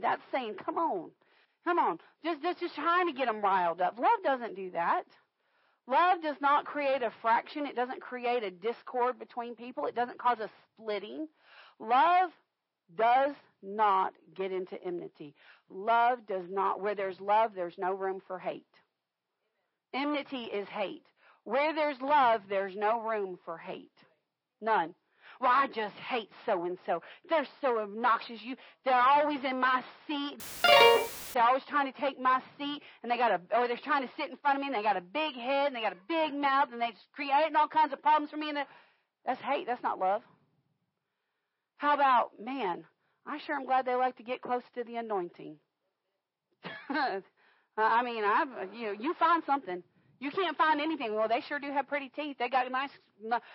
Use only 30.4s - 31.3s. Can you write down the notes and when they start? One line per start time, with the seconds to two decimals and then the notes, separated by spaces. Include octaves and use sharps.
30.64 F5
30.68 D5
30.72 C#5
30.76 A#5
30.80 A#4